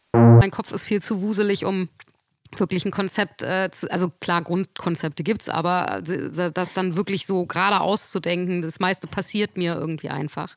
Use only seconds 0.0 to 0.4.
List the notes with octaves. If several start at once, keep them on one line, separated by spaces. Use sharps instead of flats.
A#2